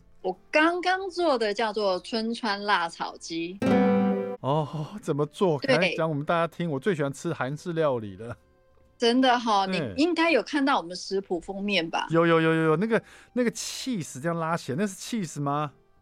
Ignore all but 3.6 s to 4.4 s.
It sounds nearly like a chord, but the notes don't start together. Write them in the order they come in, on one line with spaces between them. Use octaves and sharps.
C4 G3 B3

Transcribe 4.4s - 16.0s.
哦，怎么做？来讲我们大家听。我最喜欢吃韩式料理了。真的哈、哦，你应该有看到我们食谱封面吧？有有有有有，那个那个起司这样拉起来，那是起司吗？